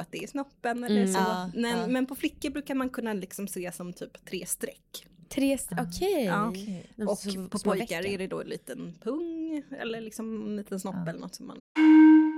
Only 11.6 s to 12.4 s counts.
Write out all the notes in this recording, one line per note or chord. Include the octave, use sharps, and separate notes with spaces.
D#4